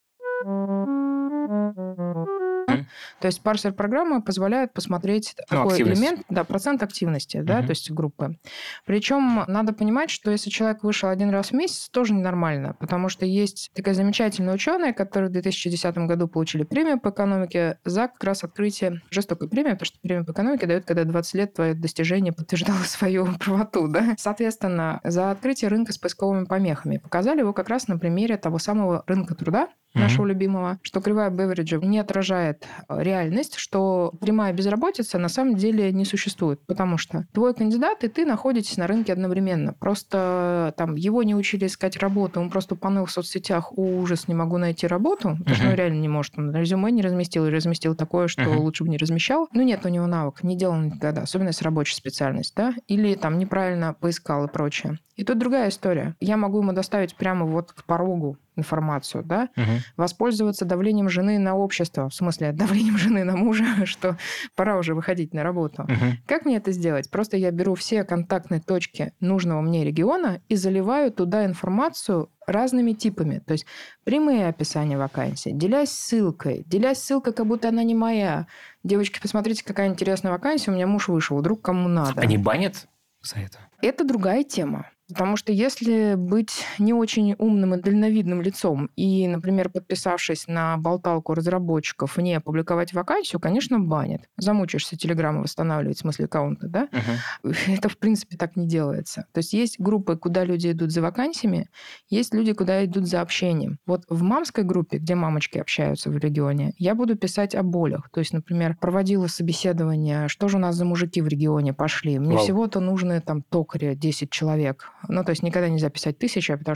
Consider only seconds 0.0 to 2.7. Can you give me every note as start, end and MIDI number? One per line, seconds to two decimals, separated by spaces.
0.22 0.43 71
0.43 0.62 55
0.67 0.83 55
0.86 1.27 61
1.30 1.46 62
1.47 1.67 56
1.76 1.91 54
1.96 2.10 53
2.14 2.23 52
2.25 2.35 67
2.39 2.61 66